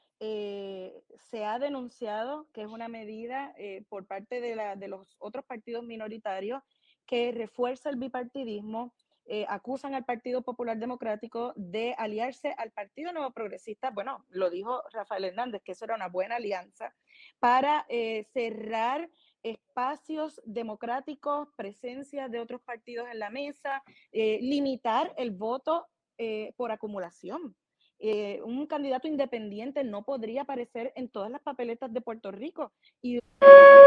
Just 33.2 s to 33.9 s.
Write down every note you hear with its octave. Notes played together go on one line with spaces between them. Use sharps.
C#5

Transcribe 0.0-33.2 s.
Eh, se ha denunciado que es una medida eh, por parte de, los otros partidos minoritarios que refuerza el bipartidismo, eh, acusan al Partido Popular Democrático de aliarse al Partido Nuevo Progresista, bueno, lo dijo Rafael Hernández, que eso era una buena alianza, para cerrar espacios democráticos, presencia de otros partidos en la mesa, limitar el voto por acumulación. Eh, un candidato independiente no podría aparecer en todas las papeletas de Puerto Rico y